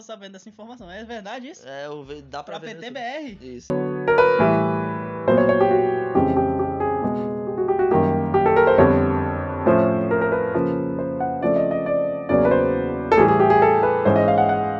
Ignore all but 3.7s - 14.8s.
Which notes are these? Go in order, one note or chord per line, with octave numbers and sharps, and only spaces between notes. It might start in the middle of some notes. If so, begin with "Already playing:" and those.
Already playing: D3 F#3 B3 C#5
A#4
B4
A2 E3 G3
A#2 F#3 B3 C5
C#5
C#5
G4
F#4
F2 C#3 E3 G#3 C4 G4
G4
G4
G#4
B2 G#3 B3
G4
F#4
G4
F#4
F#2 D#3 G3 A#3 G4
G4
A4
A#4
C5
F2 D3 G3 B3 C#5
A2 F3 A3 C#4 C5
A#4
A#4
B4
C#3 F3 A#3
C5
F#5
C#3 F3 A3 C4 D5
D#5
D#5
D5
E2 C#3 F#3 A#3 C#4 D5
B4
C5
A4
A2 E3 G3 G#4
G#4
G4
G#4
A4
B4
G#2 E3 G#3 C#4 C5
D#5
F5
F#5
F#5